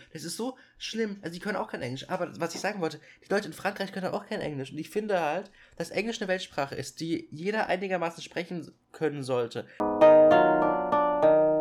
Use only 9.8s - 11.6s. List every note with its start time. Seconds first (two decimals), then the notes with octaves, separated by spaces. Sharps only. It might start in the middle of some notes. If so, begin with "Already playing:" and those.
Already playing: G#2 B3 B4
10.01 D#3 D#4 D#5
10.31 F#3 F4 F5
10.62 D4
10.92 D4
11.22 D#3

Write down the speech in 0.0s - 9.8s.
Das ist so schlimm. Also, die können auch kein Englisch. Aber was ich sagen wollte, die Leute in Frankreich können auch kein Englisch. Und ich finde halt, dass Englisch eine Weltsprache ist, die jeder einigermaßen sprechen können sollte.